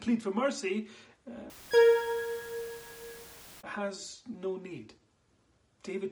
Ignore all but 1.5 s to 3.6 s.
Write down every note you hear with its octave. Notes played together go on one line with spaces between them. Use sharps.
A#4 G#6